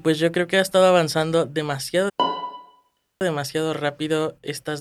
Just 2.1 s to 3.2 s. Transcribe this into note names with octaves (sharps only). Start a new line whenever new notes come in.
B5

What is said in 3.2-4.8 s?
demasiado rápido estas